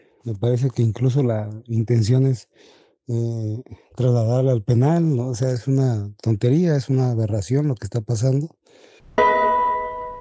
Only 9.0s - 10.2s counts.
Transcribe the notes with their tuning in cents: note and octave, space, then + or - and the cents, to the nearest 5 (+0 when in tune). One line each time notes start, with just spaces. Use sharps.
B4 +0 D#5 +30